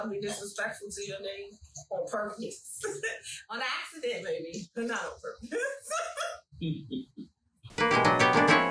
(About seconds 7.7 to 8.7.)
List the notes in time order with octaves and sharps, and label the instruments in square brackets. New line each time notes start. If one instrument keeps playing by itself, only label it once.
[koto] A#3 B4
B2 G#3 E4 G4
F#3 D4 D#5
B3 G4 C#5
G#3 A#3 B3 D4
F3 C4 C#4 E4 F#4 C#5